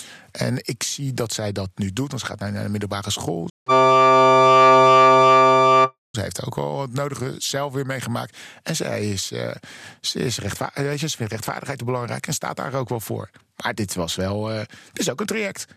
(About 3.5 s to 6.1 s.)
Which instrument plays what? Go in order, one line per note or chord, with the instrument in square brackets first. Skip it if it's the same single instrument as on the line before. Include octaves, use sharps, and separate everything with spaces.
[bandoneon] C3 D6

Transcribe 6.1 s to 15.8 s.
Ze heeft ook al het nodige zelf weer meegemaakt. En zij is, uh, ze is rechtvaardig, ze vindt rechtvaardigheid belangrijk en staat daar ook wel voor. Maar dit was wel, uh, dit is ook een traject.